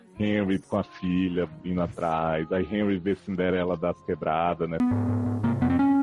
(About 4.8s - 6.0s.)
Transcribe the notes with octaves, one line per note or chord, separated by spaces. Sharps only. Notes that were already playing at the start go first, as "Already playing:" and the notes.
Already playing: B3
G#2
G#2
G#2
C3 A#3
F2 B3
C4
C#4